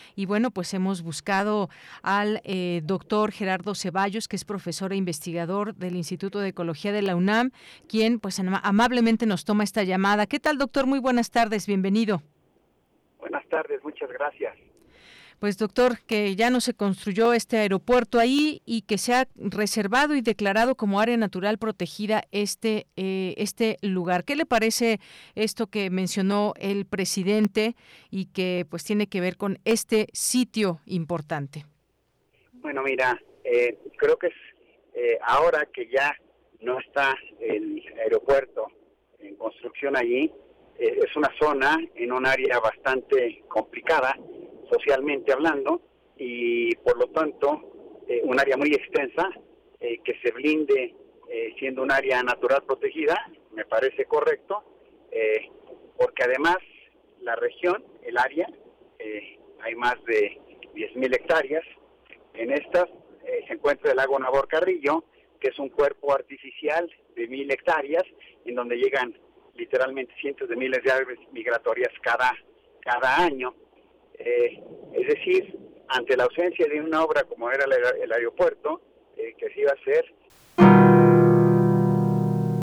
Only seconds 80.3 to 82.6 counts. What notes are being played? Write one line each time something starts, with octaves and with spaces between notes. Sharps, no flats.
B2 D#3 G3 F4